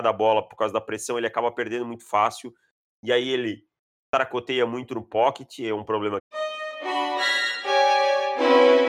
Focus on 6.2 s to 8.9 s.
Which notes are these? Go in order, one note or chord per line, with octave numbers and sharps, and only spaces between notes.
D#5
D4 F#4 B5
F6 F#6 G#6 A#6 B6
G4 C#5 D5 G#5
C4 C#4 E4 F#4 B4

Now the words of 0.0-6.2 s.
da bola por causa da pressão, ele acaba perdendo muito fácil. E aí ele taracoteia muito no pocket, é um problema